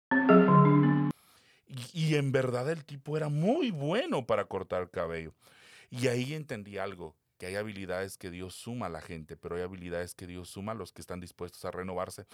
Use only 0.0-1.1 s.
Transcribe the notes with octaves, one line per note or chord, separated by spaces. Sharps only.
C4
F#3 G#4
D3
D4
B3